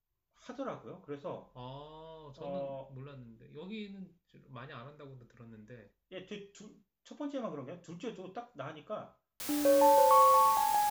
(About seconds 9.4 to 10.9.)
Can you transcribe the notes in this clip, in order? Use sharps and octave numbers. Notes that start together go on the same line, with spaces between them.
D4
C#5
A5
C5
C#6
A5
G#5
G#5